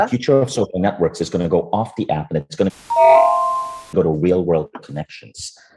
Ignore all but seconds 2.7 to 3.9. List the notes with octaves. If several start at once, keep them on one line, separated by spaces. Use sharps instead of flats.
A#5
E5
F5
G#5
C6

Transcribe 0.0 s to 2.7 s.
the future of social networks is going to go off the app and it's going